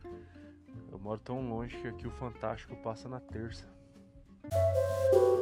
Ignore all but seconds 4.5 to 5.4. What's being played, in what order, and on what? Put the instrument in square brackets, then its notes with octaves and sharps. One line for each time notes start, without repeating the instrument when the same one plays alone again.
[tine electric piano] F#2 C#5 [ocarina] E5
[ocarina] C5
[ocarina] F#4 [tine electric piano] G4 A4 B4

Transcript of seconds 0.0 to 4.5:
Eu moro tão longe que aqui o Fantástico passa na terça.